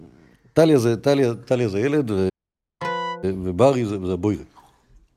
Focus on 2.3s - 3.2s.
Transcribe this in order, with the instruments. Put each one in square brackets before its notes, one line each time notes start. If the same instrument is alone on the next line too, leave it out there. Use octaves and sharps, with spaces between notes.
[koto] F3 B4 [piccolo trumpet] B5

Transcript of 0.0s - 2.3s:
טליה זה, טליה, טליה זה ילד